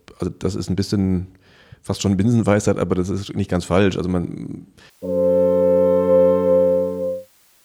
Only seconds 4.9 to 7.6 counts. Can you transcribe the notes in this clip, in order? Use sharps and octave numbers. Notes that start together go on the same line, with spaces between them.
F#2 A4 C5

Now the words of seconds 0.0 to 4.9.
also das ist ein bisschen fast schon Binsenweisheit, aber das ist nicht ganz falsch. Also man,